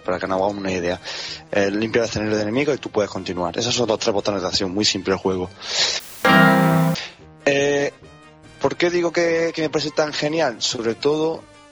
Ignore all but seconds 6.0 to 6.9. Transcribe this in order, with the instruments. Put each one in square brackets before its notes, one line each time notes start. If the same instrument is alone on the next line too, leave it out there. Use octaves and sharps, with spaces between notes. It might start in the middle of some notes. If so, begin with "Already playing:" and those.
[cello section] E3 G3 [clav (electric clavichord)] A#3 A#4 [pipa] C4